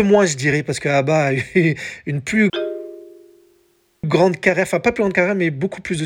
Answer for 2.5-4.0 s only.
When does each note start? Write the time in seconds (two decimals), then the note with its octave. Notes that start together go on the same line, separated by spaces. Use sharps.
2.53 F4 G4 G#4 D#5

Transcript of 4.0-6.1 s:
grande carrière, enfin pas plus grande carrière mais beaucoup plus de